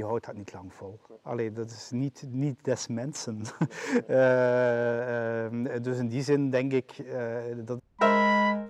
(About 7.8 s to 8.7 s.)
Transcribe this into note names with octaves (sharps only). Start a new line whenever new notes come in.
G#3 A#4 C5 E5 B5